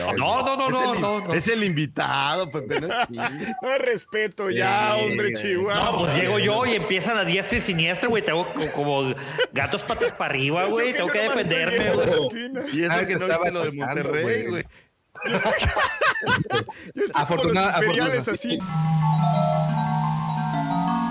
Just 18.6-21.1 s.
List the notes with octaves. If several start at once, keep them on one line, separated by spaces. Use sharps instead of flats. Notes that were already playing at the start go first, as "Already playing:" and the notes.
Already playing: F#3
D#3
D#3
D#3 A5
F#5
F#3 F5
F#3 D#5 F#5
D#3
A3 A5
F#5 A#5
D#3
D#3 A5 C6
D#3
F#5 A#5
A3
C#4 F5 A5
F3 F#5 A#5
A#3 A#5 C#6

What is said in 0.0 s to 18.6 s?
no, no, no, no, no, Es el invitado, Pepe. No, respeto ya, hombre chihuahua. No, pues llego yo y empiezan a diestra y siniestra, güey. Tengo como gatos patas para arriba, güey. Tengo que defenderme, güey. Y eso que no estaba lo de Monterrey, güey. Afortunadamente, así.